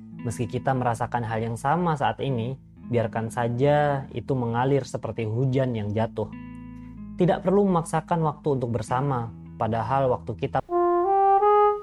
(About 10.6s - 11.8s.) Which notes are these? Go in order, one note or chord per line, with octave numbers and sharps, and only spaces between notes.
F4
G4
G#4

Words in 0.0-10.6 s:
Meski kita merasakan hal yang sama saat ini, biarkan saja itu mengalir seperti hujan yang jatuh. Tidak perlu memaksakan waktu untuk bersama, padahal waktu kita